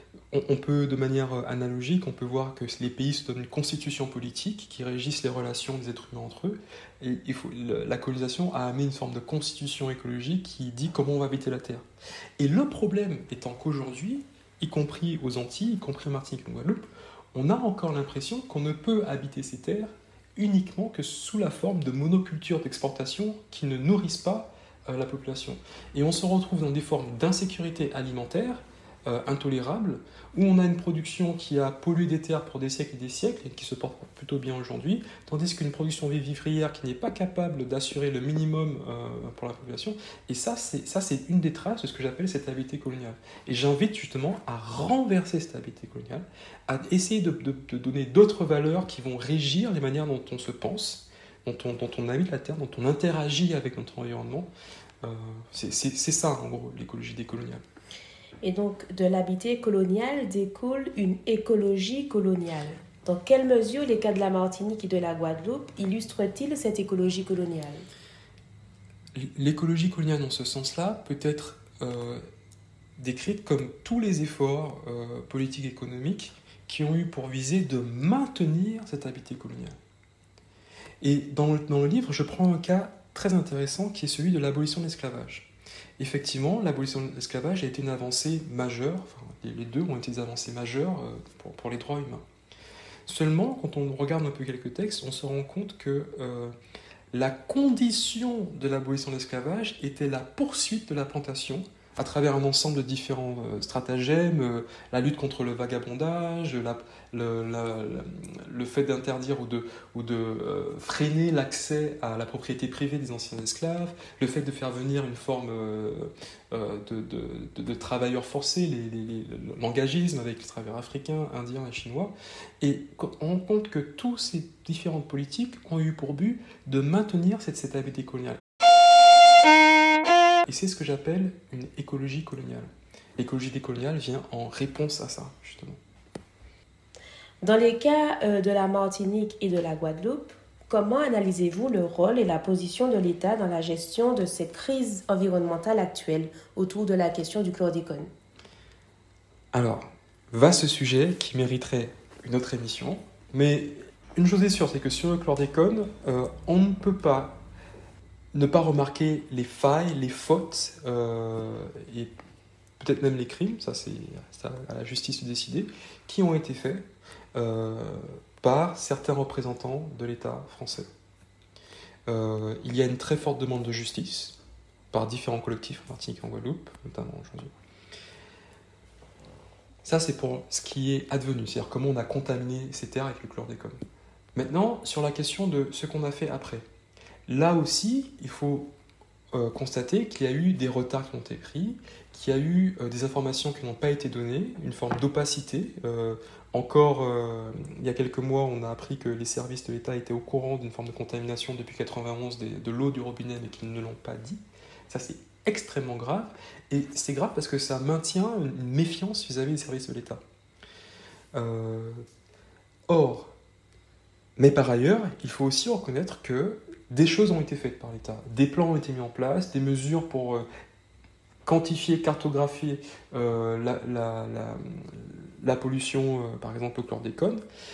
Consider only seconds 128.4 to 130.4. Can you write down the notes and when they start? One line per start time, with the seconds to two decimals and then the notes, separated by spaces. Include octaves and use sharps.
128.62 F5
129.45 D#4
130.05 F4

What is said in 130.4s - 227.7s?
Et c'est ce que j'appelle une écologie coloniale l'écologie décoloniale vient en réponse à ça, justement. Dans les cas euh, de la Martinique et de la Guadeloupe, comment analysez-vous le rôle et la position de l'État dans la gestion de cette crise environnementale actuelle autour de la question du chlordécone? Alors, va ce sujet qui mériterait une autre émission, mais une chose est sûre, c'est que sur le chlordécone, euh, on ne peut pas ne pas remarquer les failles, les fautes euh, et peut-être même les crimes, ça c'est à la justice de décider, qui ont été faits euh, par certains représentants de l'État français. Euh, il y a une très forte demande de justice par différents collectifs en Martinique et en Guadeloupe, notamment aujourd'hui. Ça, c'est pour ce qui est advenu, c'est-à-dire comment on a contaminé ces terres avec le chlordécone. Maintenant, sur la question de ce qu'on a fait après. Là aussi, il faut euh, constater qu'il y a eu des retards qui ont été pris, qu'il y a eu euh, des informations qui n'ont pas été données, une forme d'opacité. Euh, encore il y a quelques mois, on a appris que les services de l'État étaient au courant d'une forme de contamination depuis 91 de, l'eau du robinet, mais qu'ils ne l'ont pas dit. Ça, c'est extrêmement grave. Et c'est grave parce que ça maintient une méfiance vis-à-vis des services de l'État. or, mais par ailleurs, il faut aussi reconnaître que des choses ont été faites par l'État, des plans ont été mis en place, des mesures pour euh, quantifier, cartographier euh, la, pollution, euh, par exemple au chlordécone,